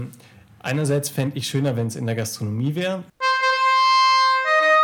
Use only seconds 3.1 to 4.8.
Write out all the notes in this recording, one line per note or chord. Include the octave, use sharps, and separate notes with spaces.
C5
C5
C5
D#5
D#5